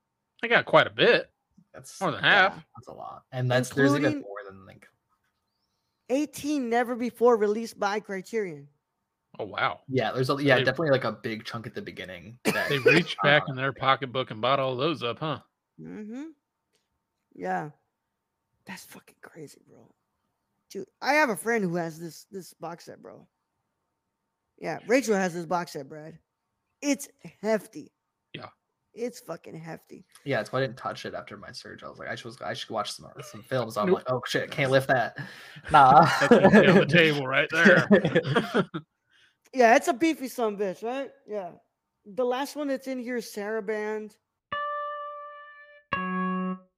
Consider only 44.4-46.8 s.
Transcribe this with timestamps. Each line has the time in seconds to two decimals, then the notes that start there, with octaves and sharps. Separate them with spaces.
44.52 D5
45.93 F#3 C#5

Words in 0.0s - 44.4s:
I got quite a bit. That's More than half. Yeah. That's a lot, and that's there's even Including- more than like. 18 never before released by Criterion. Oh wow. Yeah, there's a yeah They- definitely like a big chunk at the beginning. That, They reached back in their pocketbook and bought all those up, huh? Mm-hmm. Yeah. That's fucking crazy, bro. Dude, I have a friend who has this this box set, bro. Yeah, Rachel has this box set, Brad. It's hefty. Yeah. It's fucking hefty. yeah, it's why I didn't touch it after my surge. I was like, I should I should watch some some films. I'm Nope. like, oh shit, can't lift that. Nah, That's on the table right there. Yeah, it's a beefy son bitch, right? Yeah. The last one that's in here is Saraband.